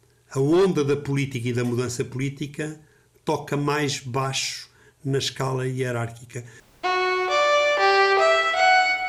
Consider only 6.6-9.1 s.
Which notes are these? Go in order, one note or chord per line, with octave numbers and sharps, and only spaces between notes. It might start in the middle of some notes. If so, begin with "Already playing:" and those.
F#4
D5
G4
E5
F#5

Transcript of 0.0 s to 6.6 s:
a onda da política e da mudança política toca mais baixo na escala hierárquica.